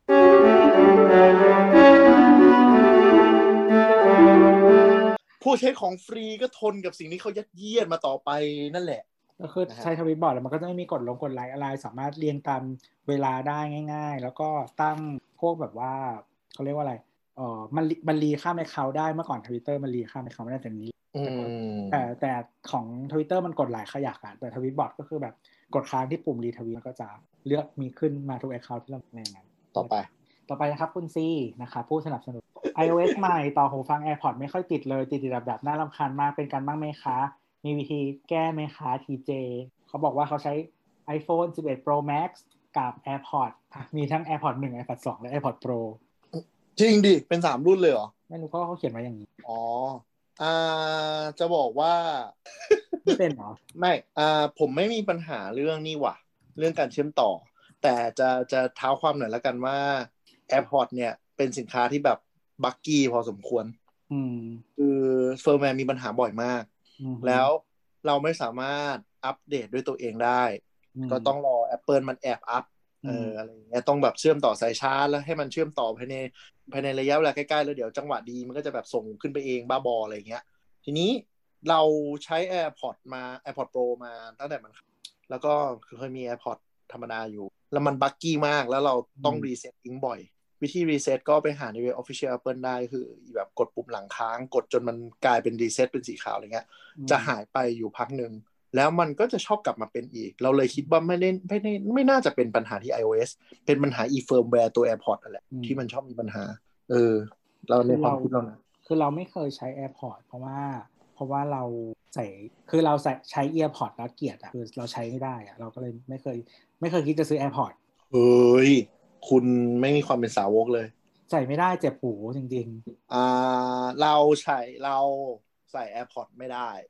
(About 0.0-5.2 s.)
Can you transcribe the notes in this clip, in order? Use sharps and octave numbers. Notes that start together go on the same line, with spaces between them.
C#4 G4
F#4
G4
A3 G4
F#4
D4
G3 F#4
G4
A4
F#3 A4
G4
A4
G3 G4
C#4 E4
B3 E4
D4
D4
B3 F#4
A3 F#4
G4
F#4
G4
E4
A4
G4
A3
A4
G3 G4
E4
F#4
G4
A3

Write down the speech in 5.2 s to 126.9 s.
ผู้ใช้ของฟรีก็ทนกับสิ่งที่เขายัดเยียดมาต่อไปนั่นแหละ ก็คือนะฮะใช้ Tweetbot แล้วมันก็จะไม่มีกดลงกดไลค์อะไร สามารถเรียงตาม เวลาได้ง่าย ๆ แล้วก็ตั้งพวกแบบว่าเขาเรียกว่าอะไร เออมันมันรีข้าม account ได้เมื่อก่อนทวิตเตอร์มันรีข้าม account ไม่ได้แต่นี้อืมแต่แต่ ของทวิตเตอร์มันกดหลายขยักอะแต่ Tweetbot ก็คือแบบ กดค้างที่ปุ่มรีทวีตก็จะ เลือกมีขึ้นมาทุก account ที่เราในนั้น ต่อไปต่อไปนะครับคุณซีนะคะผู้สนับสนุน iOS ใหม่ต่อหูฟัง AirPods ไม่ค่อยติดเลย ติดติดแบบแบบน่ารำคาญมากเป็นกันบ้างไหมคะ มีวิธีแก้ไหมคะ TJ เขาบอกว่าเขาใช้ iPhone 11 Pro Max กับ AirPods อะมีทั้ง AirPods 1 AirPods 2 และ AirPods Pro จริงดิ เป็นสามรุ่นเลยเหรอ ไม่รู้เพราะเขาเขียนไว้อย่างนี้ อ๋ออ่า จะบอกว่าไม่เป็นเหรอ ไม่ อ่า ผมไม่มีปัญหาเรื่องนี่ว่ะเรื่องการเชื่อมต่อแต่จะจะเท้าความหน่อยแล้วกันว่า AirPods เนี่ยเป็นสินค้าที่แบบ บักกี้พอสมควรอืมคือเฟิร์มแวร์มีปัญหาบ่อยมากอืมแล้วเราไม่สามารถอัปเดตด้วยตัวเองได้ มก็ต้องรอ Apple มันแอบอัพ เอออะไรอย่างเงี้ยต้องแบบเชื่อมต่อสายชาร์จแล้วให้มันเชื่อมต่อภายในภายในระยะเวลาใกล้ๆ แล้วเดี๋ยวจังหวะดีมันก็จะแบบส่งขึ้นไปเองบ้าบออะไรอย่างเงี้ยทีนี้เรา ใช้ AirPods มา AirPods Pro มาตั้งแต่มัน แล้วก็ คือเคยมี AirPods ธรรมดาอยู่ แล้วมัน buggy มากแล้วเรา ต้องรีเซ็ตอิงบ่อย วิธีรีเซ็ตก็ไปหาในเว็บ Official Apple ได้คือแบบกดปุ่มหลังค้าง กดจนมันกลายเป็นรีเซ็ตเป็นสีขาวอะไรเงี้ย จะหายไปอยู่พักหนึ่ง แล้วมันก็จะชอบกลับมาเป็นอีก เราเลยคิดว่าไม่ได้ไม่ได้ไม่น่าจะเป็นปัญหาที่ iOS เป็นปัญหา ที่ firmware ตัว AirPods นั่นแหละอืมที่มันชอบมีปัญหา เออ เราในความคิดเรานะคือเราไม่เคยใช้ AirPods เพราะว่า เพราะว่าเราใส่ คือเราใส่ใช้ EarPods แล้วเกลียดอะคือเราใช้ไม่ได้อะเราก็เลยไม่เคย ไม่เคยคิดจะซื้อ AirPods เฮ้ยคุณไม่มีความเป็นสาวกเลยใส่ไม่ได้เจ็บหูจริงอ่าเราใช้เรา ใส่ AirPods ไม่ได้